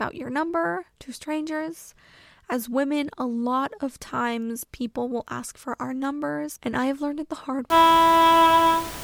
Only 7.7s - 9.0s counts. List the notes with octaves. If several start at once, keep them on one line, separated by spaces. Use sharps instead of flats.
E4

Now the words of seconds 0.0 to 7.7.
out your number to strangers. As women, a lot of times people will ask for our numbers, and I have learned it the hard